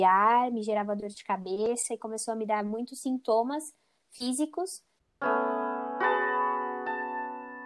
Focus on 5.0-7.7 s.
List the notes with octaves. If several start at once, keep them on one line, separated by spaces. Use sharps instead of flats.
A3 B3 C#4
F#4 G#4 B4 A5
A5